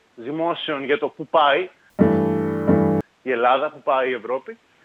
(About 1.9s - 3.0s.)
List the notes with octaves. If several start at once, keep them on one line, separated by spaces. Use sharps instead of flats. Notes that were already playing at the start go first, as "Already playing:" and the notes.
G2 E3 A3
G2 E3 A3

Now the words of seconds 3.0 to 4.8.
η Ελλάδα, πού πάει η Ευρώπη